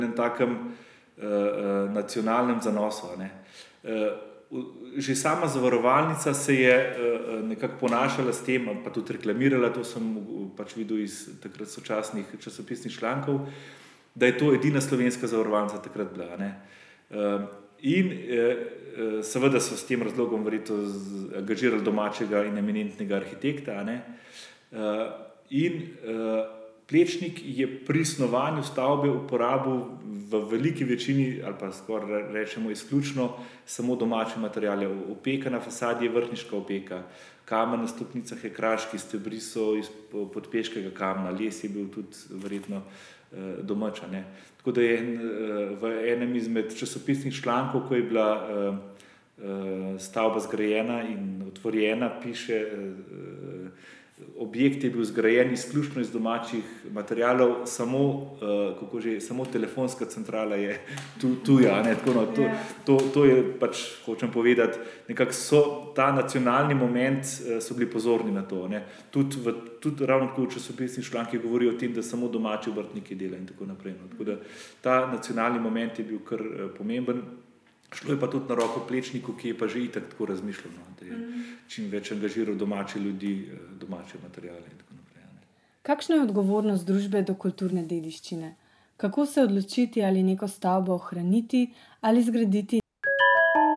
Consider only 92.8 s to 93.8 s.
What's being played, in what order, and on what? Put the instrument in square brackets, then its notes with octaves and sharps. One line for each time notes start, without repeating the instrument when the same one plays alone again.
[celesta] C#5 G#6
C#5 B5 G#6 A6 F#7 G7
E5 G#6
D#4 D#5 A5 A#5